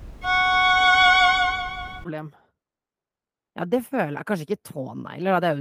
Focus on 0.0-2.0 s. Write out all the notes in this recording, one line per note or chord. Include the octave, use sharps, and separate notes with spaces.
F#5 C#6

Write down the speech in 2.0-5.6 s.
problem. Ja, det føler jeg. Kanskje ikke tånegler, da. Det er